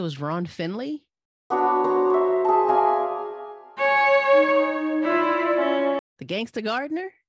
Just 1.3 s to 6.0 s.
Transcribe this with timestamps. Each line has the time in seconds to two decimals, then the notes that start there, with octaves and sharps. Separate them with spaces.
1.50 B3 D4 F#4 C#5
1.84 C5 C#5 A#5
2.10 C5 E5
2.45 G#4 A5
2.68 D5 F5 G#5 A#5
3.78 C#5 G#5
4.33 D#4
5.02 E4 F4 D5
5.56 C#4